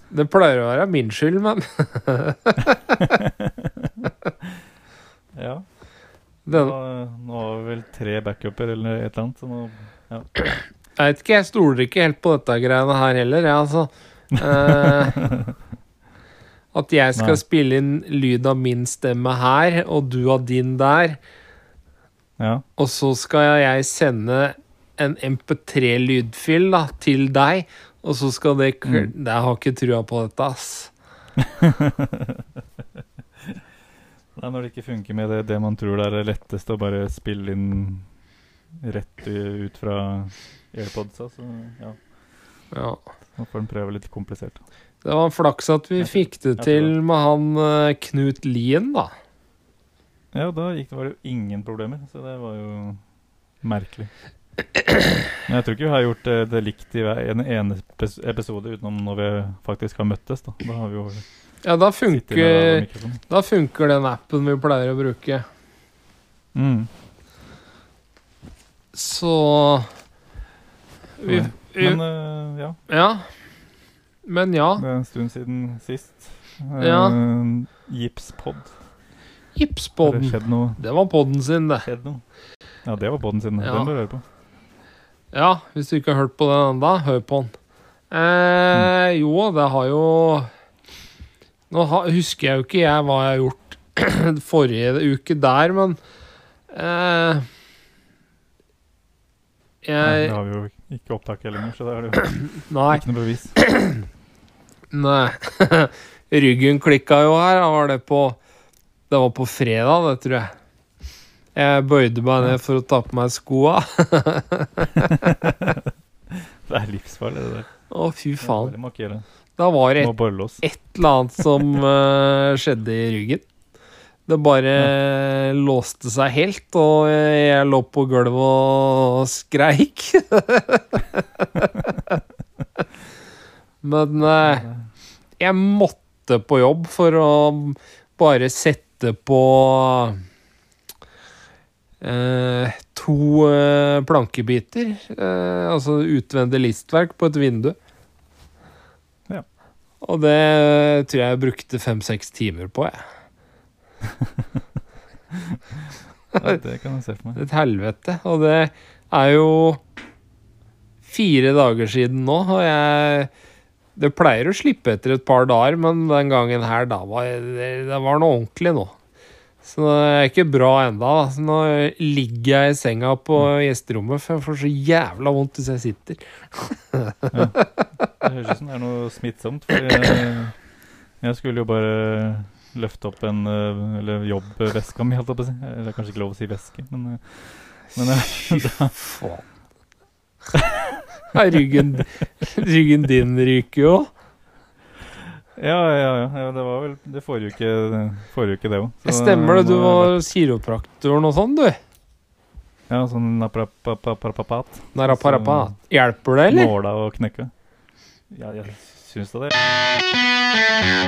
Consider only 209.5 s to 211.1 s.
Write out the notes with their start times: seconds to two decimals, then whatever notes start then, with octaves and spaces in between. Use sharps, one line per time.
209.51 D#5 A5
210.00 F#4
210.14 B3
210.54 A3
210.82 F#2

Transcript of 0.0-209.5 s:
Det pleier å være min skyld, men Ja. Nå, nå har vi vel tre backuper eller et eller annet. Så nå, ja. Jeg vet ikke, jeg stoler ikke helt på dette greiene her heller, jeg, altså. Eh, at jeg skal Nei. spille inn lyd av min stemme her, og du av din der, ja. og så skal jeg sende en MP3-lydfil da, til deg, og så skal det Mm. Jeg har ikke trua på dette, ass. Nei, når det ikke funker med det, det man tror det er det letteste å bare spille inn rett ut fra airpodsa, så ja. Ja. Nå får en prøve litt komplisert. Det var en flaks at vi Jeg fikk det til det. med han eh, Knut Lien, da. Ja, da gikk, var det jo ingen problemer, så det var jo merkelig. Men jeg tror ikke vi har gjort det, det likt i hver en ene episode utenom når vi faktisk har møttes. Da Da har vi jo Ja, da funker, da funker den appen vi pleier å bruke. Mm. Så vi, vi, Men uh, ja, Ja. Men ja. det er en stund siden sist. Uh, Gipspod. Har det Gipspodden. Det var podden sin, det. Ja, det var podden sin. Ja. Den bør du høre på. Ja, hvis du ikke har hørt på den enda, hør på den. Eh, Mm. Jo, det har jo Nå husker jeg jo ikke jeg hva jeg har gjort forrige uke der, men eh, Nei, Jeg det har vi jo ikke opptak heller så det er det jo Nei. ikke noe bevis. Nei. Ryggen klikka jo her. Var det på Det var på fredag, det tror jeg. Jeg bøyde meg ned for å ta på meg skoa. Det er livsfarlig, det der. Å, fy faen. Da var det et, et eller annet som uh, skjedde i ryggen. Det bare låste seg helt, og jeg lå på gulvet og skreik. Men uh, jeg måtte på jobb for å bare sette på eh, to eh, plankebiter. eh, altså utvendig listverk på et vindu. Ja. Og det tror jeg jeg brukte fem-seks timer på, jeg. Ja, det kan jeg se for meg. Et helvete. Og det er jo fire dager siden nå, og jeg Det pleier å slippe etter et par dager, men den gangen her, da var det, det var noe ordentlig nå. Så det er ikke bra enda. Så nå ligger jeg i senga på gjesterommet, for jeg får så jævla vondt hvis jeg sitter. Det høres ut som det er noe smittsomt. For jeg, jeg skulle jo bare løfte opp en Eller jobbveska mi, holdt jeg på å si. Eller kanskje ikke lov å si veske, men, men eh, da, Faen. Ryggen, ryggen din ryker jo. Ja, ja, ja. Det var vel det forrige uke, forrige uke det òg. Stemmer det, du var kiropraktoren og sånn, du. Ja, sånn naprapapat. Naraparapat. Hjelper det, eller? Nåla og knekka. Ja, jeg syns da det.